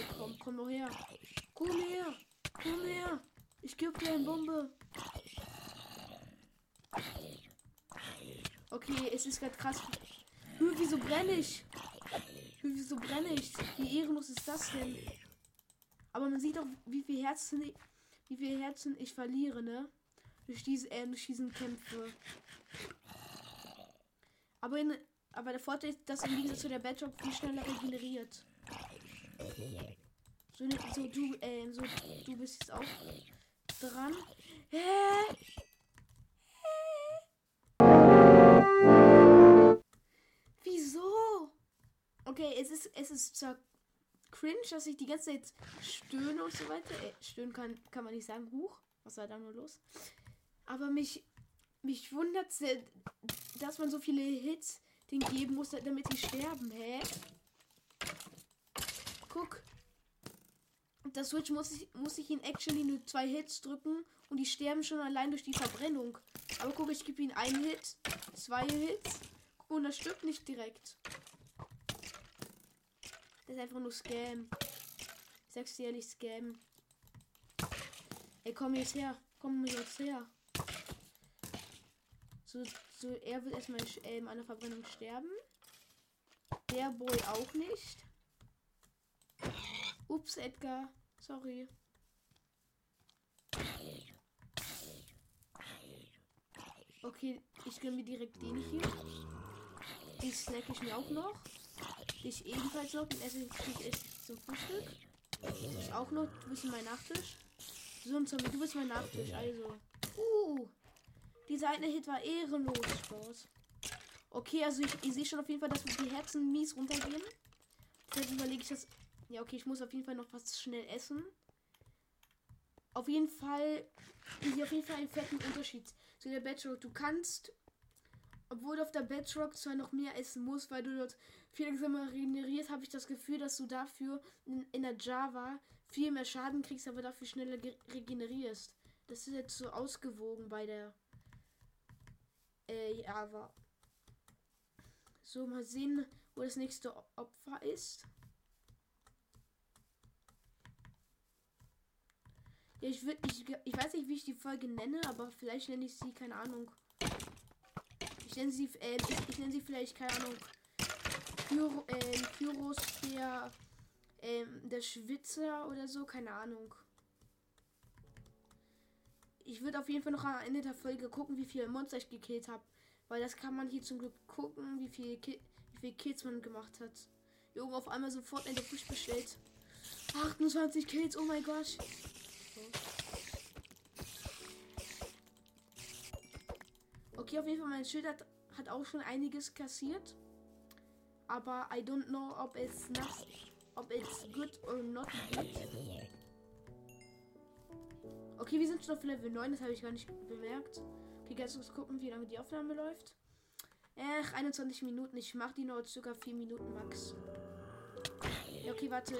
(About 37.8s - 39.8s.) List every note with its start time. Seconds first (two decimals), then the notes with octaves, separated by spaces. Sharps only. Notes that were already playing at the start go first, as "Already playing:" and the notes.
Already playing: F2 C#3 F#3 A#3 C#4
37.88 D#4
38.07 G4
38.81 A#2 F3 A3 D4
39.36 F4
39.55 A4